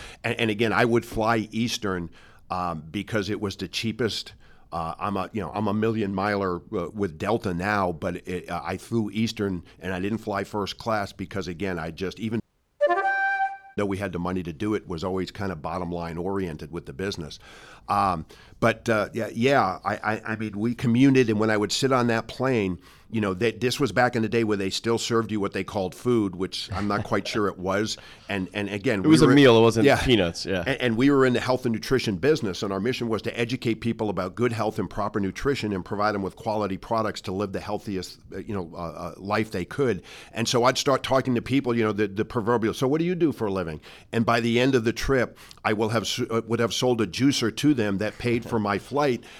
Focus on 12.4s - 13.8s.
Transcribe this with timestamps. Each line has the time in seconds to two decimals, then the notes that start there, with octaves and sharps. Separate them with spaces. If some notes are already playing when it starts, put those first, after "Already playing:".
12.80 D5
12.87 F4
12.95 G4
13.02 G5